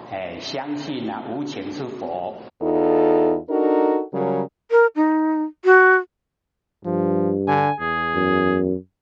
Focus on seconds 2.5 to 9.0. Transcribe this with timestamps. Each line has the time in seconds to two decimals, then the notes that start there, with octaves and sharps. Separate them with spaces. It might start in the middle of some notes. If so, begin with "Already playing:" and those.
2.62 E2 D#4 F4 A4
3.50 D4 D#4 F#4 A4 A#4
4.13 C#3 F#3 G3 G#4 A#4
4.71 A#4
4.96 D#4
5.65 F#4
6.85 G2 F3
7.48 D3 G#5
7.80 E2 G#4
8.15 F#2